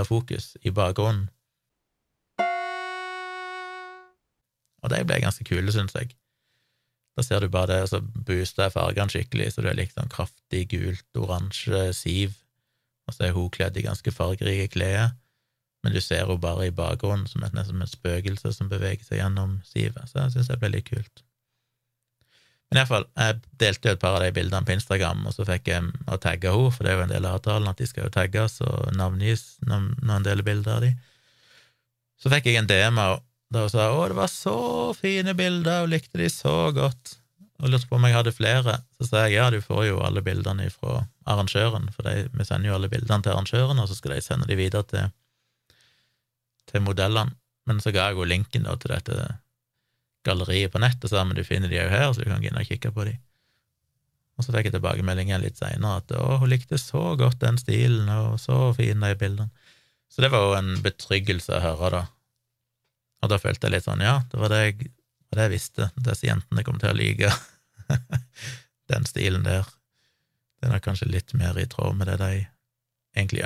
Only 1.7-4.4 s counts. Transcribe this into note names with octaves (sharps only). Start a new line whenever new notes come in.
F#4 F5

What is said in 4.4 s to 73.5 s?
Og de ble ganske kule, syns jeg. Da ser du bare det, og så booster jeg fargene skikkelig, så du er litt sånn kraftig gult, oransje siv, og så er hun kledd i ganske fargerike klær, men du ser henne bare i bakgrunnen som et, som et spøkelse som beveger seg gjennom sivet, så jeg syns det ble litt kult. Men iallfall, jeg delte jo et par av de bildene på Instagram, og så fikk jeg å tagge henne, for det er jo en del av avtalen at de skal jo tagges og navngis når en deler bilder av de. Så fikk jeg en DM av henne hun sa 'Å, det var så fine bilder, og likte de så godt', og lurte på om jeg hadde flere. Så sa jeg ja, du får jo alle bildene fra arrangøren, for de, vi sender jo alle bildene til arrangøren, og så skal de sende de videre til, til modellene. Men så ga jeg jo linken da til dette galleriet på nettet, sa men du finner de jo her, så du kan gå inn og kikke på de. Og så fikk jeg tilbakemeldingen litt seinere at å, hun likte så godt den stilen, og så fin de bildene. Så det var jo en betryggelse å høre, da. Og da følte jeg litt sånn, ja, det var det jeg, var det jeg visste, disse jentene kom til å like den stilen der. Den er kanskje litt mer i tråd med det de egentlig